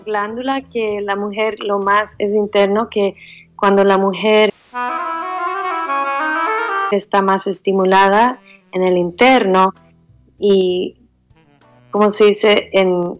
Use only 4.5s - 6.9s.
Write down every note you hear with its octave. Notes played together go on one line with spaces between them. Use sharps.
B3
E4
F4
E4
F#4
F4
F#4
G4
F#4
E4
C#4
C#4
D#4
E4
A4
A#4
G4